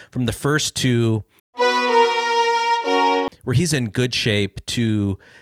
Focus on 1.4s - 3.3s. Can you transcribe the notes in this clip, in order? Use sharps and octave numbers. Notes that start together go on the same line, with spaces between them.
B3 F#4 B4
A#4
C#4 F#4 A#4